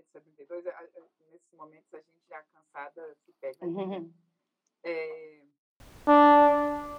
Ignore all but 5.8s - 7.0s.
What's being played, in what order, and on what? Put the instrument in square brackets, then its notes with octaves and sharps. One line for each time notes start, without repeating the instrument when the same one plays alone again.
[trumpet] D4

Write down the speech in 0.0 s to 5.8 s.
de 72, nesses momentos a gente já cansada se pega. Uhum. É,